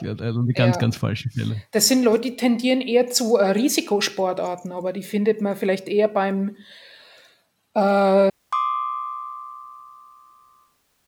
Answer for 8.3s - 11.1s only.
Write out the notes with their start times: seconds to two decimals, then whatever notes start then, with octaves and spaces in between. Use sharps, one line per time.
8.52 C6 D6 D#6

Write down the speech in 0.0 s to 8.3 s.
ja. also eine ganz, ja. ganz falsche Fälle. Das sind Leute, die tendieren eher zu äh, Risikosportarten, aber die findet man vielleicht eher beim äh,